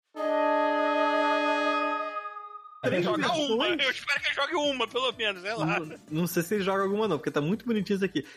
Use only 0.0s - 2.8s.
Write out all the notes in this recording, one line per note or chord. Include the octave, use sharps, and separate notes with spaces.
D4 G#4 D#5 D#6